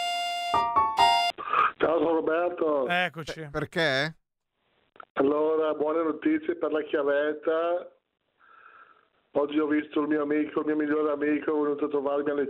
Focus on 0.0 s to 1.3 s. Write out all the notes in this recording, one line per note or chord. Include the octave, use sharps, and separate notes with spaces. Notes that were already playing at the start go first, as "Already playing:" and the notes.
Already playing: F5
A#5 D6
A5 C#6
F5 G5 A#5